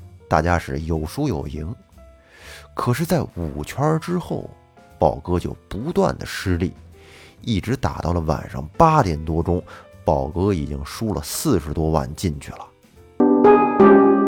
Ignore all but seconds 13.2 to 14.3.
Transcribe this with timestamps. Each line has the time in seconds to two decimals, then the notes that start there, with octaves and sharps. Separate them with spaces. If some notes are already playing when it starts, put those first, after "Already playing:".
Already playing: B3 D4 G4
13.44 G#4
13.80 G#3 C#4 F4 G4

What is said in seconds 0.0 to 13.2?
大家是有输有赢。可是，在五圈之后，宝哥就不断的失利，一直打到了晚上八点多钟，宝哥已经输了四十多万进去了。